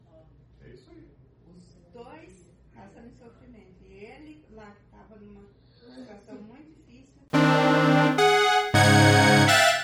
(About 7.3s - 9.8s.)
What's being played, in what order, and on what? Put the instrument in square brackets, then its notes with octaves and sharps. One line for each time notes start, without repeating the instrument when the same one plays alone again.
[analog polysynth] D#3 C4 D4
G#4 F#5
G#2 C#3 D#4 F#5 G#6 C#7
E5 F5 G5 F#6 A6 E7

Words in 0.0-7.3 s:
É isso aí. Os dois passando em sofrimento. E ele lá que estava numa situação muito difícil.